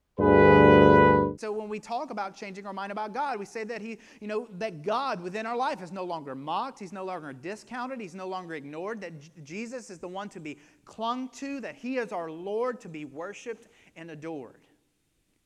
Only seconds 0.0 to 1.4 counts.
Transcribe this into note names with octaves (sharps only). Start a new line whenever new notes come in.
D2 G2 G#4 B4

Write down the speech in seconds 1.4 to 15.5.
so when we talk about changing our mind about God, we say that He, you know, that God within our life is no longer mocked, He's no longer discounted, He's no longer ignored, that Jesus is the one to be clung to, that He is our Lord to be worshiped and adored.